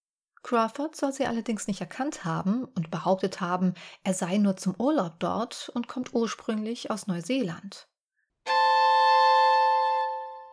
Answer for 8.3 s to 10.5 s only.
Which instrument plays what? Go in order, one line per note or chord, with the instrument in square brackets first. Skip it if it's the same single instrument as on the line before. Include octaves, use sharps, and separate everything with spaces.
[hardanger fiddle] C5 A5